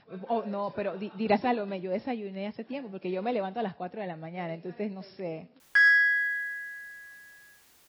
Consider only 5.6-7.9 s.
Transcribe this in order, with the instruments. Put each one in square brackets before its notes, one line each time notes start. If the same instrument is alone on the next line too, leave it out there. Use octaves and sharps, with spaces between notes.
[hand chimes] G#6 B6